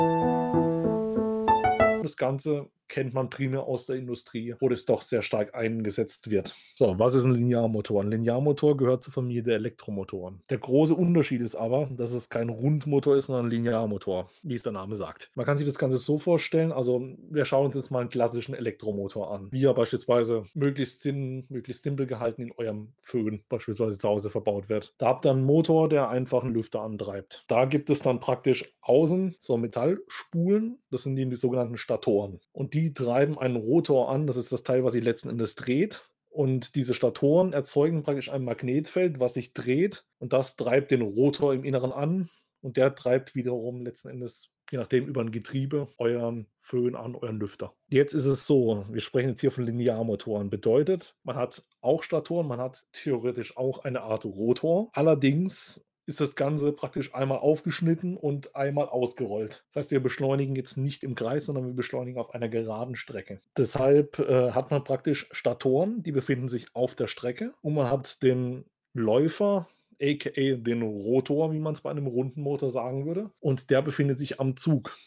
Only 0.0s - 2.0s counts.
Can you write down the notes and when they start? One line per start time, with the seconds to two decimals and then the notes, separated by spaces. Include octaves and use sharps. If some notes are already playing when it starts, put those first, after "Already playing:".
Already playing: E3 A5
0.22 B3
0.54 E3
0.84 A3
1.16 A3
1.48 A3 A5
1.64 F#5
1.80 A3 E5